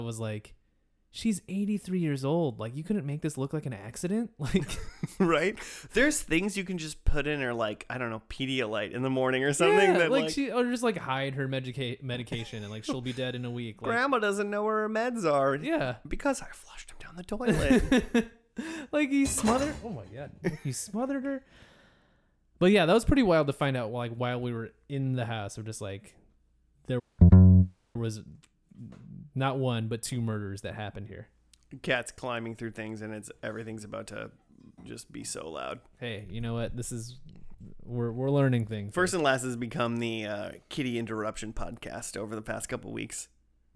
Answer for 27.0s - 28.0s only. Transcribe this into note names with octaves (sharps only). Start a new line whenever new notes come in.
F2
F#2